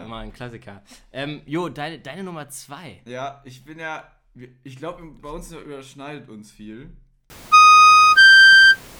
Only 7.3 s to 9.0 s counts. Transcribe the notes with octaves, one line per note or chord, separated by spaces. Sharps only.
D#6
G6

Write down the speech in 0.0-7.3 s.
immer ein Klassiker. Ähm, jo, deine, deine Nummer zwei. Ja, ich bin ja. Ich glaube, bei uns überschneidet uns viel.